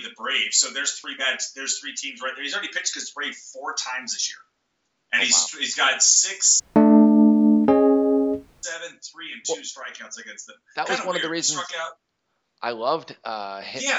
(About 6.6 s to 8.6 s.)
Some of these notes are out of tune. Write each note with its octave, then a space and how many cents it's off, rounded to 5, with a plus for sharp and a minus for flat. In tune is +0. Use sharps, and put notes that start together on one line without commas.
A3 +0 D4 +20
C#4 -30 G#4 +0 D#5 -25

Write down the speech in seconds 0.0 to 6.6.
the Braves. So there's three bad. There's three teams right there. He's already pitched because Brave four times this year, and oh, he's wow. he's got six,